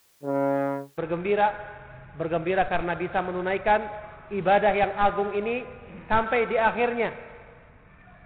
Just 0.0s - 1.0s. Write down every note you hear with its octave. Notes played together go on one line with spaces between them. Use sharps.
C#3